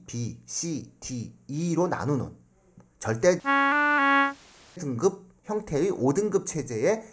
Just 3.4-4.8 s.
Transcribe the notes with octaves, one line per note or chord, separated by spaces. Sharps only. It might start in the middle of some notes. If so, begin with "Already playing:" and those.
C#4
D4
C#4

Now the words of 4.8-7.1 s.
등급 형태의 5등급 체제의